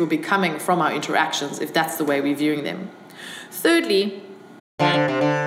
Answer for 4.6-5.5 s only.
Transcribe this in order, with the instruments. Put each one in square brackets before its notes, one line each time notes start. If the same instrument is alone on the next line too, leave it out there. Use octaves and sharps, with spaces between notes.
[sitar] D3 F3
D3
C3
D3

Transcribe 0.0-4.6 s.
will be coming from our interactions if that's the way we're viewing them. Thirdly,